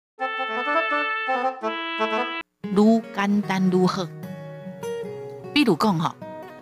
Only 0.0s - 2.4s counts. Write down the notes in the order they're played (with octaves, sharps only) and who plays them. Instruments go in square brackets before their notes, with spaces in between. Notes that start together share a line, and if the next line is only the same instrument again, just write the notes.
[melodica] C4 [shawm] A4
[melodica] C4
A3
B3
D4
E4
D4
C4
B3
C4
[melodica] A3 [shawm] E4
[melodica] A3
A3
B3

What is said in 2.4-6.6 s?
愈简单愈好。比如讲吼，